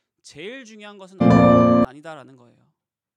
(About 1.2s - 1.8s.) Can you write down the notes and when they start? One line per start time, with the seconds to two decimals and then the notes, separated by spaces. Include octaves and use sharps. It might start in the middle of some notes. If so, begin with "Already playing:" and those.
Already playing: A#2 F3 A3 C4 D5
1.30 D5